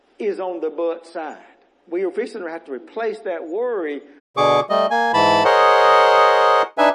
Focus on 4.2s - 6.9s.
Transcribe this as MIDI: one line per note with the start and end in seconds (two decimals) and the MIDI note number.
4.37 4.60 47
4.37 4.60 50
4.37 4.60 68
4.37 4.60 85
4.37 4.60 86
4.70 4.86 55
4.70 4.86 57
4.70 4.86 75
4.91 5.12 58
4.91 5.12 80
5.14 5.44 44
5.14 5.44 52
5.14 5.44 81
5.14 5.44 83
5.45 6.62 68
5.45 6.62 70
5.45 6.62 72
5.45 6.62 73
5.45 6.62 75
5.45 6.62 78
6.78 6.89 62
6.78 6.89 63
6.78 6.89 71
6.78 6.89 76
6.78 6.89 80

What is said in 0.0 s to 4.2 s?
is on the but side. We are fixing to have to replace that worry